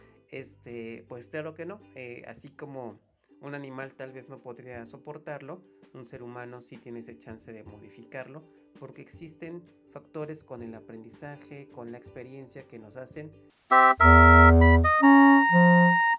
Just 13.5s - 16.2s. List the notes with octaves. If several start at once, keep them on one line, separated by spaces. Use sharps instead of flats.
C4 G4 E5
E2 A#4 E5
B5
D#5
C#4 A#5
F3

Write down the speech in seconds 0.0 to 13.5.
Este, pues claro que no. Eh, así como un animal tal vez no podría soportarlo, un ser humano sí tiene ese chance de modificarlo, porque existen factores con el aprendizaje, con la experiencia que nos hacen